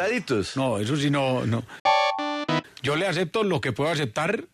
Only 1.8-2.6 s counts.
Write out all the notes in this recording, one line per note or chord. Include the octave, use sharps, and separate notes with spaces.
C#5 D5 G5 A5 C#6
D4
D#3 B3 E4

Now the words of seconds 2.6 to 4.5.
Yo le acepto lo que puedo aceptar, Ah.